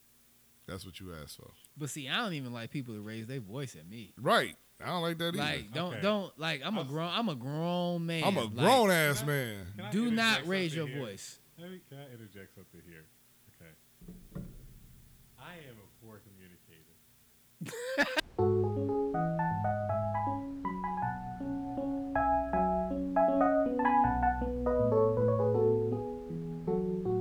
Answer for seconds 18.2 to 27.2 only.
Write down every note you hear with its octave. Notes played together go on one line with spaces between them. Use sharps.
G#2 F#4 A4
G#4
C#4
G#4
E3 D#5 F#5
F#5 A5
G#2
D#5 F#5
G#2 E5 G#5
G#5 B5
C#4
F#3 B5
G#5 B5
G#5
B2 F#5 A5
C#4
C#4
B1 E5 G#5
F#3 E5 G#5
C#4
E5 G#5
C#4
D#5 F#5
B3
A5
G#5 B5
B1 F#5 A5
F#5 A5
B3
B4 D#5
A2
A4 C#5
A2 B4
C#5
G#4 B4
B3 F#4 A4
B3 G#4
E3
F#3 F#4 A4
A2 F#4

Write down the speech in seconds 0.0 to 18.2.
that's what you asked for. But see, I don't even like people to raise their voice at me. Right. I don't like that either. Like, don't Okay. don't like. I'm a I'll- grown. I'm a grown man. I'm a Like, grown ass Can I- man. Can I Do not raise your here? voice. Let me, can I interject something here? Okay. I am a poor communicator.